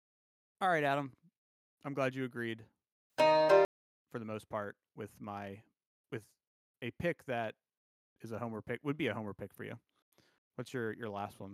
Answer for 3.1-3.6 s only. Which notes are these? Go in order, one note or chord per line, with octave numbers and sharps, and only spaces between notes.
D#3 D#4
G3 F4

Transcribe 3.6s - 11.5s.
for the most part with my with a pick that is a homer pick would be a homer pick for you. What's your your last one?